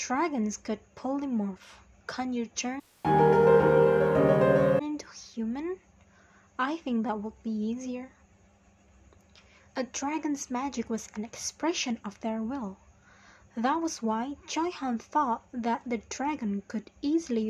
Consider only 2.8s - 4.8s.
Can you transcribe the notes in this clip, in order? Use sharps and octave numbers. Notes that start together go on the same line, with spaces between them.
D#2 D#3 G3 G#5
A#4
A#4
C5
D#2 D#3 G3 A#4
C5
C#5
D#2 C#3 G3 D#5
C#5
C5
C#5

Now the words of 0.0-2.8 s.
dragons could polymorph. Can you turn